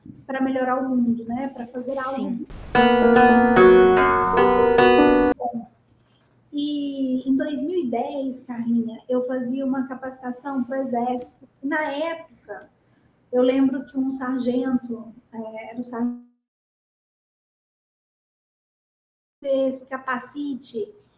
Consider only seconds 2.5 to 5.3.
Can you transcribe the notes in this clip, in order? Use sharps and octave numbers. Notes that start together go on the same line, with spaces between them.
A#3 B3
A#3
B3
A#3
F#3 F#4
F#2
A#4
B3 G4
A#4
B3 F#4
D4